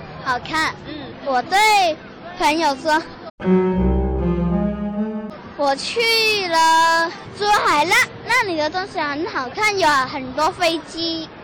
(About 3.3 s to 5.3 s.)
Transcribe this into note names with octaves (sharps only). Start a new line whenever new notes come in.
F#3
C2
F3
G#3
A3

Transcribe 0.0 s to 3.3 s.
好看。嗯，我对。朋友说，